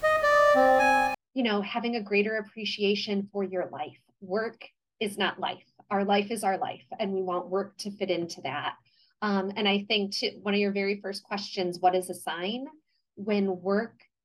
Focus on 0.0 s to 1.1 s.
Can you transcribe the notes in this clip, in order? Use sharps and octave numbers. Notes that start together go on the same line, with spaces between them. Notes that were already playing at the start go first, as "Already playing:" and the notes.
D#5
D5
C4
G#5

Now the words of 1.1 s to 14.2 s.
you know having a greater appreciation for your life. Work is not life. Our life is our life, and we want work to fit into that. Um, and I think to, one of your very first questions, what is a sign? When work